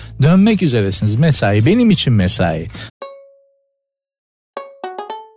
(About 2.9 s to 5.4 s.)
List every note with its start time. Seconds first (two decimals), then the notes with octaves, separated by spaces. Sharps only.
3.02 C#5
4.57 C#5
4.84 F#4
4.98 G#4
5.10 A4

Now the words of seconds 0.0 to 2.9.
dönmek üzeresiniz. Mesai benim için mesai.